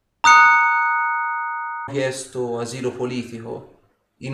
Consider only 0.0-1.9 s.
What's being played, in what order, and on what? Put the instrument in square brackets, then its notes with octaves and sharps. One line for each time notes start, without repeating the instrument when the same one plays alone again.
[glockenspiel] A#5 D#6 F#6 C#7